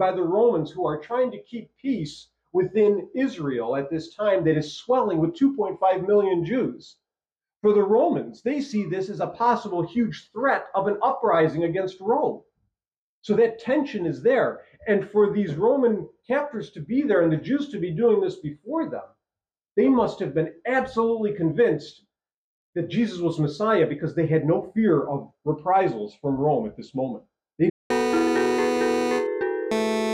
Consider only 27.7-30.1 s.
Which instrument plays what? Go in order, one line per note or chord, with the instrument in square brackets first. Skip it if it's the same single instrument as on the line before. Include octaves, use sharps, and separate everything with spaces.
[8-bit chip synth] B3 [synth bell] F#4 A4
[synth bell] E4 G#4
G#4
F#4 A4
G#4 B4
F#4 A4
G#4 B4
F#4 A4
[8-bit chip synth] A3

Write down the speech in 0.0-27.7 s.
by the Romans who are trying to keep peace within Israel at this time that is swelling with 2.5 million Jews. For the Romans, they see this as a possible huge threat of an uprising against Rome. So that tension is there. And for these Roman captors to be there and the Jews to be doing this before them, they must have been absolutely convinced that Jesus was Messiah because they had no fear of reprisals from Rome at this moment. They